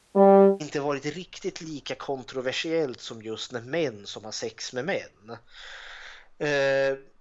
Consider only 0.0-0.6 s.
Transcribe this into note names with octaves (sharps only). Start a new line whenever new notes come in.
G3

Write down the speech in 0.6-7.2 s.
inte varit riktigt lika kontroversiellt som just när män som har sex med män. Eh,